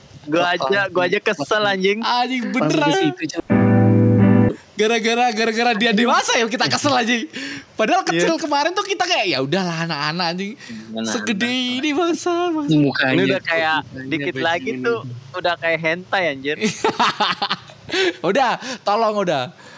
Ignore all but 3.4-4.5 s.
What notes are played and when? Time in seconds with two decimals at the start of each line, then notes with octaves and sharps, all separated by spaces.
3.50 A2 G3 B3 D4
4.18 A2 G3 B3 D4